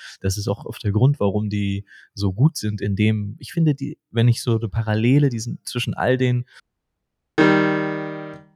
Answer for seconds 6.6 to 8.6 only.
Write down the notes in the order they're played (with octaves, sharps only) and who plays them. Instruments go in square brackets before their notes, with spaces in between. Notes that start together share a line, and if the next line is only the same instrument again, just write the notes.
[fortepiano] D#3 G3